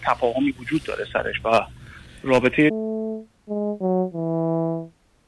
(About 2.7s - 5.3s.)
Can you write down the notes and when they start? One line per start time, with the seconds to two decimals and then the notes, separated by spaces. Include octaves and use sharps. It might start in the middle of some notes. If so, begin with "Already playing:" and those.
Already playing: A3
3.49 G#3
3.81 F#3
4.14 E3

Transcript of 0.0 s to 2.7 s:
تفاهمی وجود داره سرش و رابطه